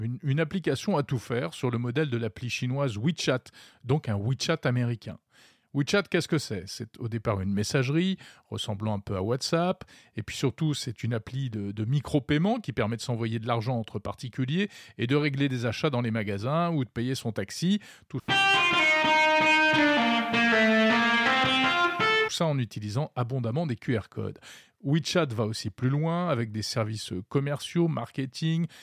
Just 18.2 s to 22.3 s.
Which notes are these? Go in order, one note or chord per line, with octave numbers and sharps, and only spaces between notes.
G4
F4
F4
D#4
D#4
D#4
D#4
D4
A#3
A#3
A3
A#3
C4
C4
F4
A4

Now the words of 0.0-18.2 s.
une application à tout faire sur le modèle de l'appli chinoise WeChat, donc un WeChat américain. WeChat, qu'est-ce que c'est? C'est au départ une messagerie ressemblant un peu à WhatsApp, et puis surtout c'est une appli de, micro-paiement qui permet de s'envoyer de l'argent entre particuliers et de régler des achats dans les magasins ou de payer son taxi, tout